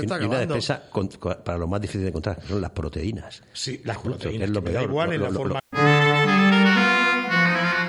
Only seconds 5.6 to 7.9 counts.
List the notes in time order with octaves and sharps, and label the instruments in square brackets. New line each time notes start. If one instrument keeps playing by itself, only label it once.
[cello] D3 [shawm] G#4
[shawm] A4
A4
A4
[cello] G3 [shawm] G#4
[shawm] A4
A#4
F#4
[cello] B3 [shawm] F4
[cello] F3 [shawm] F#4
[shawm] D#4
E4
F4
F#4